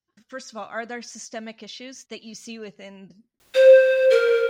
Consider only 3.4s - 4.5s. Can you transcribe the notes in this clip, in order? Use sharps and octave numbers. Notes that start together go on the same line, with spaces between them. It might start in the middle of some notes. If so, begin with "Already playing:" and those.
C5
A#4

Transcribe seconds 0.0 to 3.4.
First of all, are there systemic issues that you see within